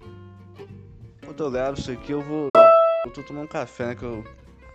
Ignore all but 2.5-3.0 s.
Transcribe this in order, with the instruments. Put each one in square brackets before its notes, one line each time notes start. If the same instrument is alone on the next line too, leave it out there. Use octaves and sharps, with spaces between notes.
[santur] E5